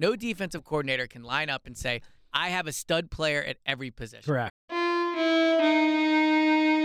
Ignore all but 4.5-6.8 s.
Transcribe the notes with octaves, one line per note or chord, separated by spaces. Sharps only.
F4
E4
D#4